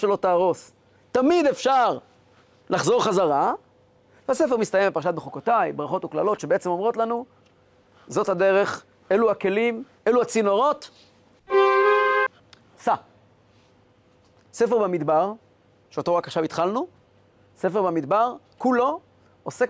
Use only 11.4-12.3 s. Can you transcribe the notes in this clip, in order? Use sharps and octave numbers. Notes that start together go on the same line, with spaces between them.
G4 C5
G#4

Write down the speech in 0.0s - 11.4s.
שלא תהרוס, תמיד אפשר לחזור חזרה, והספר מסתיים בפרשת בחוקותיי, ברכות וקללות, שבעצם אומרות לנו, זאת הדרך, אלו הכלים, אלו הצינורות,